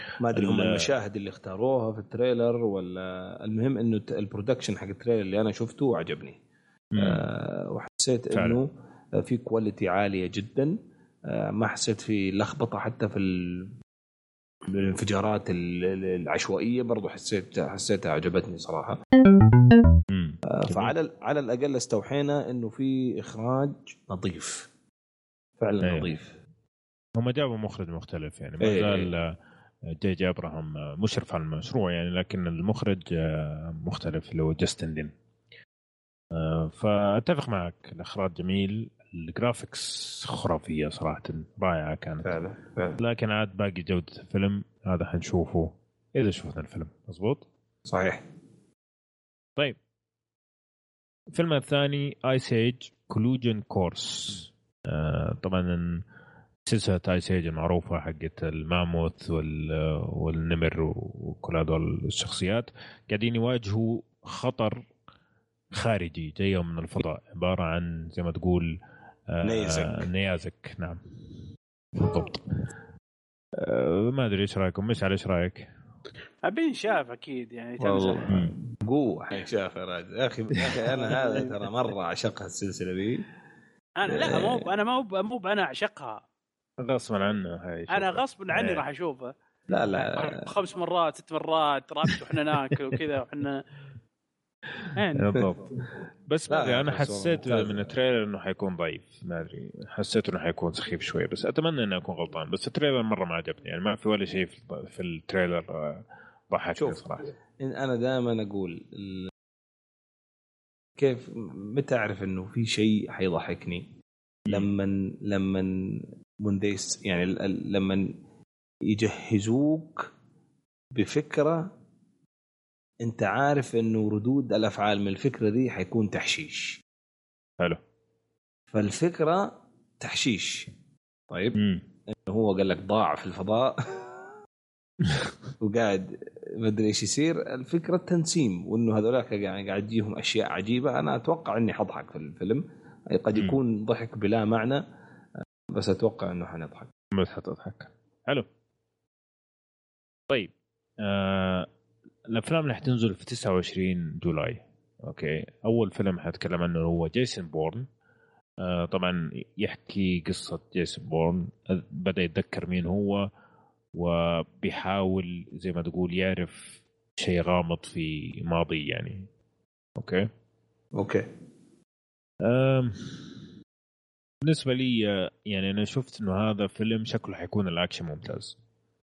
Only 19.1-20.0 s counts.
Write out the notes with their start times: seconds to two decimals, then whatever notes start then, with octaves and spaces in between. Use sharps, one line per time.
19.13 C4
19.25 G3
19.41 A2
19.53 B2
19.71 A#3
19.84 E2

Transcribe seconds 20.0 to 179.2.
مم. آه،. فعلى على الأقل استوحينا إنه في إخراج نظيف. فعلا أيوه. نظيف. هم جابوا مخرج مختلف يعني. ما إيه. زال آه، جي جي أبراهام آه، مشرف على المشروع يعني لكن المخرج مختلف اللي هو جاستن آه، فأتفق معك. الإخراج جميل. ال graphics خرافية صراحة رائعة كانت. فعلا فعلا. لكن عاد باقي جودة الفيلم. هذا حنشوفه إذا شفنا الفيلم. مزبوط صحيح. طيب. الفيلم الثاني Ice Age Collision Course طبعا سلسلة Ice Age المعروفة حقت الماموث وال والنمر وكل هذول الشخصيات قاعدين يواجهوا خطر خارجي جايهم من الفضاء. عبارة عن زي ما تقول آه، نيزك. نيازك. نعم. بالضبط. ما أدري إيش رأيكم؟ مش على إيش رأيك؟ ابين شاف أكيد يعني والله. قوة. حيشاف يا راجل يا أخي أنا هذا ترى مرة عشقها السلسلة ذي. أنا لا مو أنا مو مو أنا اعشقها غصبا عنه هاي أنا غصب عني إيه. راح أشوفه. لا لا. خمس مرات ست مرات رابط وإحنا ناكل وكذا وإحنا يعني. بالضبط. بس ما ادري أنا حسيت. من ال trailer إنه حيكون ضعيف. ما أدري. حسيت إنه حيكون سخيف شوي بس أتمنى إني أكون غلطان. بس ال trailer مرة ما عجبني. يعني ما في ولا شيء في في ال trailer آه، ضحكني شوف صراحة. إن أنا دائما أقول كيف متى اعرف إنه في شيء حيضحكني؟ لما لما من ذيس يعني لما يجهزوك بفكرة انت عارف انه ردود الافعال من الفكرة دي حيكون تحشيش. حلو. فالفكرة تحشيش. طيب. مم. هو قال لك ضاع في الفضاء. وقاعد ما أدري إيش يصير. الفكرة تنسيم. وإنه هذولاك يعني قاعد تجيهم أشياء عجيبة. أنا أتوقع إني حضحك في الفيلم. قد مم. يكون ضحك بلا معنى. بس أتوقع إنه حنضحك. بس حتضحك. حلو. طيب. آه الأفلام اللي حتنزل في 29 July okay؟ أول فيلم حتكلم عنه هو جيسون بورن. آه طبعا يحكي قصة جيسون بورن. بدأ يتذكر مين هو وبيحاول زي ما تقول يعرف شيء غامض في ماضي يعني. okay؟ okay. أم، بالنسبة لي آه، يعني أنا شفت إنه هذا فيلم شكله حيكون الأكشن ممتاز.